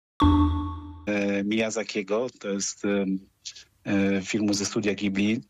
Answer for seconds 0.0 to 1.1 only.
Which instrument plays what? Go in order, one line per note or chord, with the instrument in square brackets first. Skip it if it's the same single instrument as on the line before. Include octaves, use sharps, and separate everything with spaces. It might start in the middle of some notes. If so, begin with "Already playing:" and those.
[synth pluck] E2 D4 C#6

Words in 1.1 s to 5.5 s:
Miyazakiego, to jest filmu ze studia Ghibli.